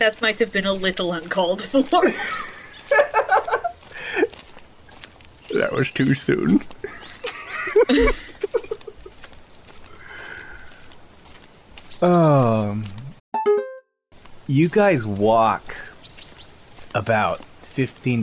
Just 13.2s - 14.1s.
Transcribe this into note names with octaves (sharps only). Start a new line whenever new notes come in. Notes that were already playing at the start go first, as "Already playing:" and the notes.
A5
G#4
C5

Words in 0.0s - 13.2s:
that might have been a little uncalled for. That was too soon. Um,